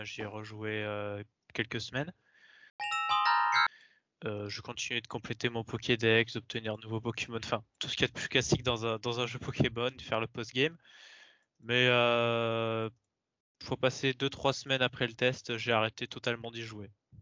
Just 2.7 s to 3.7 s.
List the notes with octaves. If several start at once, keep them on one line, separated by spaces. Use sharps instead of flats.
G#5 A#6 E7 F7
E6 A#6 E7
G#5 C6 D#6 G7
A#5 B5 F6 G6 A6 A#6
E6 F6 G6 G#6 C7 C#7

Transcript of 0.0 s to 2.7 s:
J'y ai rejoué euh, quelques semaines.